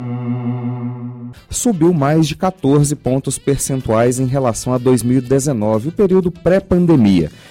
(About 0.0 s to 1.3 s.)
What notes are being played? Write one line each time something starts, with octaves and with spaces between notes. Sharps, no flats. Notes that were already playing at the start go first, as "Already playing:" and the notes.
Already playing: B2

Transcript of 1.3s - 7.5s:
subiu mais de 14 pontos percentuais em relação a 2019, o período pré-pandemia.